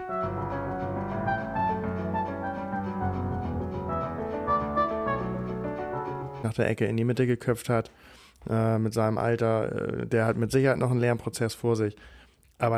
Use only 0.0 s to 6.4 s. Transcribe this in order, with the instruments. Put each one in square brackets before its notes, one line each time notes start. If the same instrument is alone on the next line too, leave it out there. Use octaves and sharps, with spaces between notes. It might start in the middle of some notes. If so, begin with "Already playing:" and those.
Already playing: [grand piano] F#4
[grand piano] F#3 [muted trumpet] E5
[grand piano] G1
C#3
C#4
[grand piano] F#3 [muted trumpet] F#5
[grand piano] G1
G3
A2
[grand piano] A1 [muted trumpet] G5
[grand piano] A1
[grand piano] F#2 [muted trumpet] A5
[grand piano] A3
F#2
E3
[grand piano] G3 [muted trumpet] A5
[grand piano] C#4
[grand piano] G3 [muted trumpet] G5
[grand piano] G3
[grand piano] G2 [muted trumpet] G5
[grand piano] F#3
[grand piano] F#1 [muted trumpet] F#5
[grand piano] B2
[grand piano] E1 [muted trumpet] F#5
[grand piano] E2
F#3
C#3
[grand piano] E2 [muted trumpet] E5
[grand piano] E2
A3
D4
[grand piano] D2 [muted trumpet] D5
[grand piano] D2
[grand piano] E4 [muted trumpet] D5
[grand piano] A3
[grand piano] B1 [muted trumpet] C#5
[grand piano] F#3
F#3
A3
D4
F#4
[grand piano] C#3 [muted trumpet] A4
[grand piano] C#3
C#3